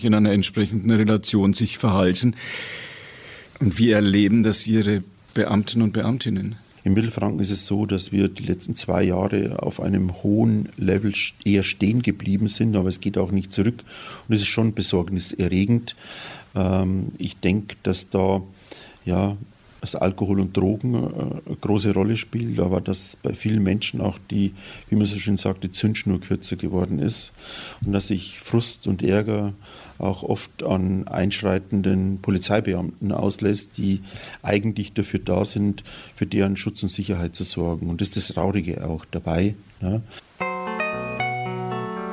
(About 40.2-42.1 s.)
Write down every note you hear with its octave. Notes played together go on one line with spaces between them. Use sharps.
F#3 C5
A3
D#5
B1
B2 F#5
F#3
A3
G3